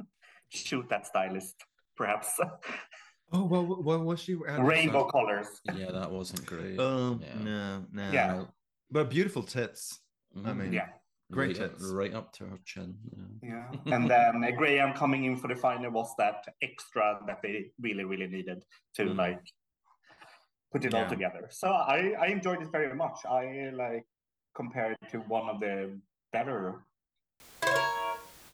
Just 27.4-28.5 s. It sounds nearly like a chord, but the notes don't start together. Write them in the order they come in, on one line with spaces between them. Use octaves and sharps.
E4 C5 C#5 A#4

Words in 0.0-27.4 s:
shoot that stylist, perhaps. Oh well, what was she? Rainbow colors. Yeah, that wasn't great. Oh yeah. no, no. Yeah. But beautiful tits. I Mhm. mean, Yeah. great right, up, tits. right up to her chin. Yeah. Yeah. and then uh, Graham coming in for the final was that extra that they really, really needed to Mm. like put it all together. So I, I enjoyed it very much. I like compared to one of the better